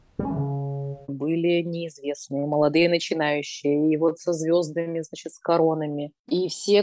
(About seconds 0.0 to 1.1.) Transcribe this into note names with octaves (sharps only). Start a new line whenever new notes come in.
G3
C#4
E3
C#3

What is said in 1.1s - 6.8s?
были неизвестные, молодые начинающие, и вот со звездами, значит, с коронами. И все